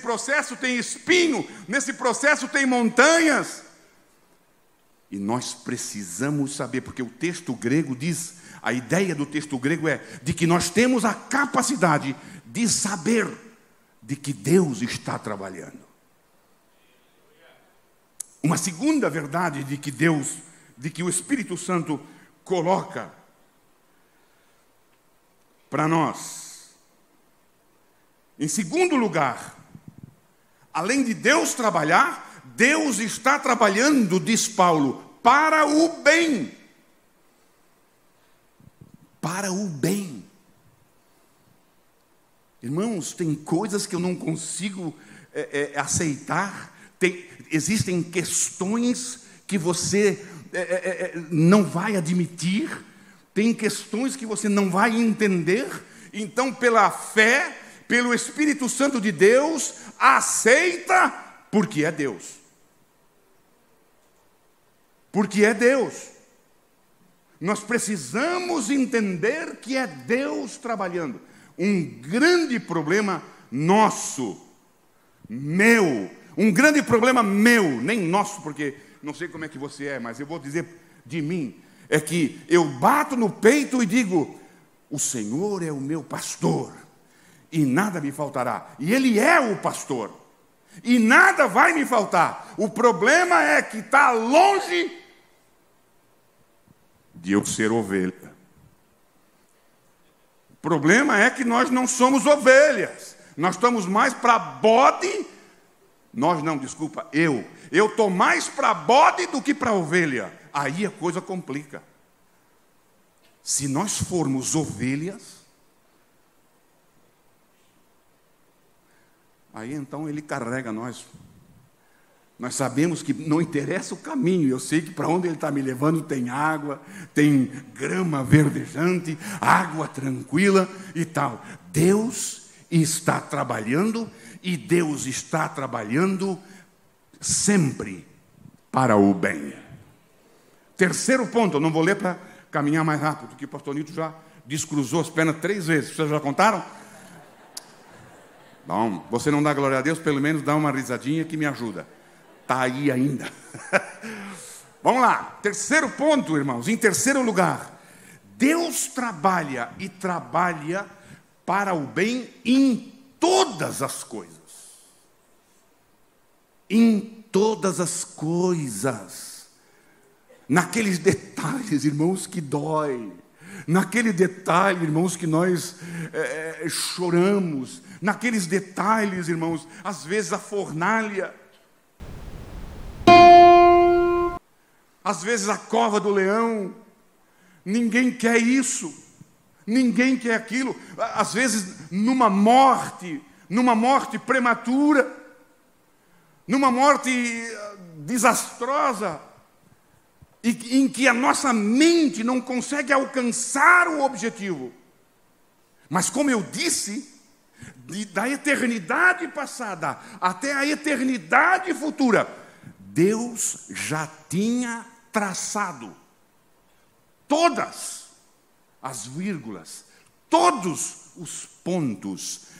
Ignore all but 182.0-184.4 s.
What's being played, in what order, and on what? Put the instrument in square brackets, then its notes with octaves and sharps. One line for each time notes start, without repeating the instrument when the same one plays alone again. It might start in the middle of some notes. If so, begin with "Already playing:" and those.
[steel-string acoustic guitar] F4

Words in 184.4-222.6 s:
às vezes a cova do leão, ninguém quer isso, ninguém quer aquilo, às vezes numa morte, numa morte prematura, numa morte eh, desastrosa, em que a nossa mente não consegue alcançar o objetivo. Mas, como eu disse, de, da eternidade passada até a eternidade futura, Deus já tinha traçado todas as vírgulas, todos os pontos